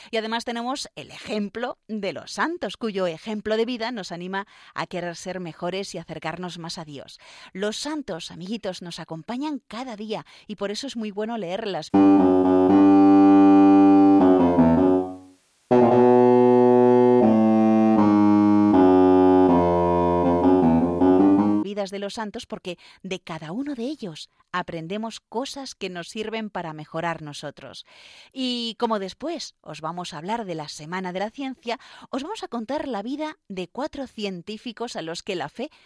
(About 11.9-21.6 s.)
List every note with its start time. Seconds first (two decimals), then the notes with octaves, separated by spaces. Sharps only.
11.94 G2
12.18 F#2
12.44 F#2
12.69 G2
14.20 F#2
14.39 F2
14.57 E2
14.77 F#2
15.71 B2
15.81 A#2
15.90 B2
17.22 A2
17.97 G#2
18.73 F#2
19.48 F2
20.24 F2
20.42 F#2
20.62 E2
20.81 F2
21.00 F#2
21.19 G2
21.38 G#2